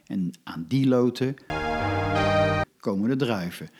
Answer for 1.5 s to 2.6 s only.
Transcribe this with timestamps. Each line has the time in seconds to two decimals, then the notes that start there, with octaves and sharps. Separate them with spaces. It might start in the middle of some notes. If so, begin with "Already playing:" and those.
Already playing: D#2 D#3 F5 G#5
1.79 G2 D#3
2.15 G2 D#3 D#5 G5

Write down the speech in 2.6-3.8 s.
komen de druiven.